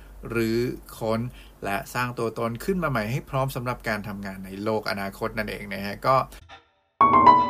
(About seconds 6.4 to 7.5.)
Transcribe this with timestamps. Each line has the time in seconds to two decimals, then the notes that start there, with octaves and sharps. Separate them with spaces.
7.01 C#6
7.13 C6
7.26 B5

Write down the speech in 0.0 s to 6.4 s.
หรือคนและสร้างตัวตนขึ้นมาใหม่ให้พร้อมสำหรับการทำงานในโลกอนาคตนั่นเองนะฮะก็